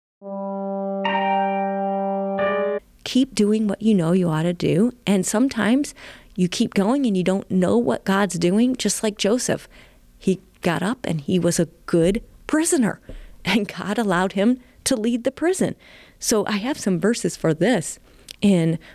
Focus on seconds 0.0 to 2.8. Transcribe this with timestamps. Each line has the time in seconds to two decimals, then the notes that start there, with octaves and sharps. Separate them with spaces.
0.24 G3
1.05 G5 A#5
2.39 G#3 D5